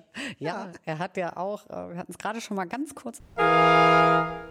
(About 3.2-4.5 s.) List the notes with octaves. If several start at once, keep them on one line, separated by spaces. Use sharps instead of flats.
E3 G#4 A#4 F5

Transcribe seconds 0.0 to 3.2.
Äh, ja, er hat ja auch, äh, wir hatten es gerade schon mal ganz kurz